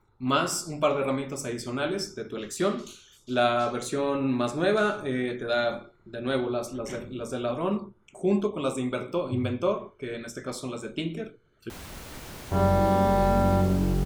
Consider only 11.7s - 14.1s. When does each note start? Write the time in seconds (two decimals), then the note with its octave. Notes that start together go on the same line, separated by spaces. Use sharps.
12.52 F#1 G3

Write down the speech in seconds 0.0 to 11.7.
más un par de herramientas adicionales de tu elección. La versión más nueva te da de nuevo las, las, de, las de ladrón junto con las de inventor, que en este caso son las de Tinker,